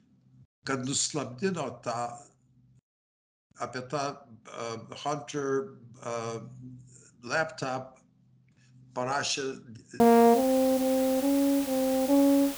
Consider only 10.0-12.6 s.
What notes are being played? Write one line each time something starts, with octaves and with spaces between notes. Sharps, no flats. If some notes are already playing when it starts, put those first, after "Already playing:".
Already playing: A#3
C4
C4
C#4
C4
C#4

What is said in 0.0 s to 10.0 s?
kad nuslapdino tą apie tą uh, Hunter uh, laptop parašė